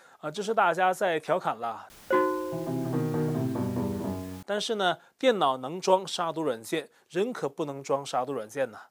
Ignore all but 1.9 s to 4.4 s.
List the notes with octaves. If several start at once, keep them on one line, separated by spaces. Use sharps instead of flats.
D#4 F#4 C5
E3
C3 E3
C3
B2 D#3
B2 D#3
D#3
A2 C3
G2 B2
E2 G2
G2
F#2